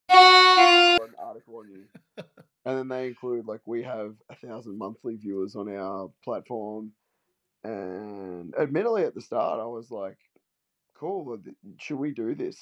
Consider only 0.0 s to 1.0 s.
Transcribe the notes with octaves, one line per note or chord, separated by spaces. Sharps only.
F#4
F4